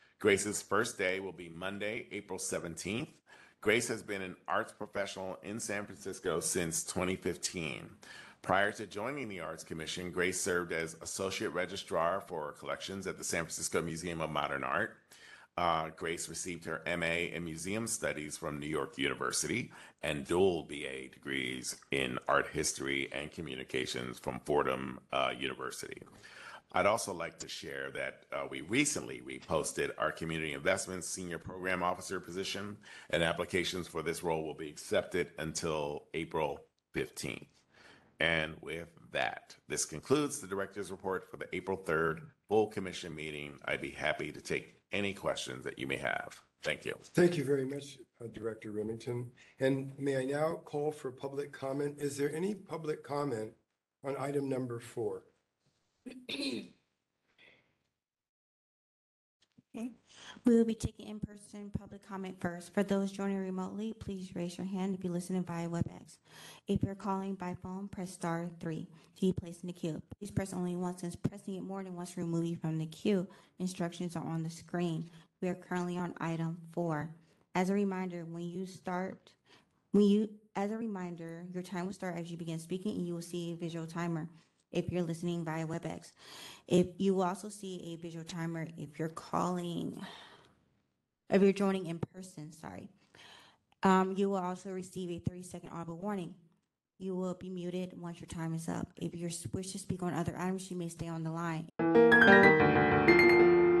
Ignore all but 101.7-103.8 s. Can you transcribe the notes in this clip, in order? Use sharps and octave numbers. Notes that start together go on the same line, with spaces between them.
E3
A#3
A#3 G#6
G6
G3 A#6
D#3 B6
D2
D2
D2
F3 C7
C7
F3
C7
F3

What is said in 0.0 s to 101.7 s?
Grace's first day will be Monday, April 17th. Grace has been an arts professional in San Francisco since 2015. Prior to joining the Arts Commission, Grace served as Associate Registrar for Collections at the San Francisco Museum of Modern Art. Uh, Grace received her MA in Museum Studies from New York University and dual BA degrees in Art History and Communications from Fordham uh, University. I'd also like to share that uh, we recently reposted our Community Investments Senior Program Officer position, and applications for this role will be accepted until April 15th. And with that, this concludes the Director's Report for the April 3rd full Commission meeting. I'd be happy to take any questions that you may have. Thank you. Thank you very much, uh, Director Remington. And may I now call for public comment? Is there any public comment on item number four? Okay. We will be taking in-person public comment first. For those joining remotely, please raise your hand if you're listening via WebEx. If you're calling by phone, press star three to be placed in the queue. Please press only once, since pressing it more than once will remove you from the queue. Instructions are on the screen. We are currently on item four. As a reminder, when you start, when you, as a reminder, your time will start as you begin speaking and you will see a visual timer if you're listening via WebEx. If you also see a visual timer if you're calling, if you're joining in person, sorry. Um, you will also receive a 30 second audible warning. you will be muted once your time is up. If you wish to speak on other items, you may stay on the line.